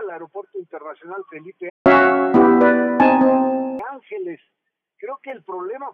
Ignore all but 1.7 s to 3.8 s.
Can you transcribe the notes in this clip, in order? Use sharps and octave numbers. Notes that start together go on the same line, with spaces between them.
C#4 F#4 C#5 E5 F5
B3 E4 G4
B4 D5
C4 D#4 G#5 A5
C4